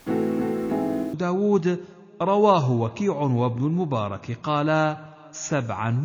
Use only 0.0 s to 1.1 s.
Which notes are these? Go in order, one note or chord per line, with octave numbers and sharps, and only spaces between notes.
A2 E3 C4 F#4 A4
A2 E3 C4 F#4 A4
G#2 E3 C4 E4 G#4